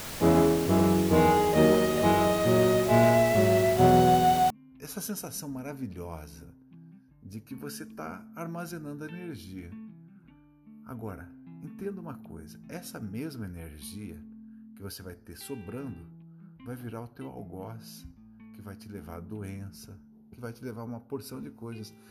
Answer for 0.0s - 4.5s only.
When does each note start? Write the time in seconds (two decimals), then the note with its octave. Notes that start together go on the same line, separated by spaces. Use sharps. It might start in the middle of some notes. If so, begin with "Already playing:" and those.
0.21 E2 C#3 E3 G#3
0.67 F#2 E3 G#3
1.11 E2 D#3 G#3 G#4
1.55 D#2 D#3 F#3 D#5
2.00 F#2 E3 G#3 D#5
2.44 A#2 F#3
2.89 A#2 G#3 E5
3.33 G#2 F#3
3.78 E2 B2 F#3 F#5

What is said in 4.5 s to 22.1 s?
essa sensação maravilhosa de que você está armazenando energia. Agora, entenda uma coisa: essa mesma energia que você vai ter sobrando vai virar o teu algoz, que vai te levar a doença, que vai te levar a uma porção de coisas.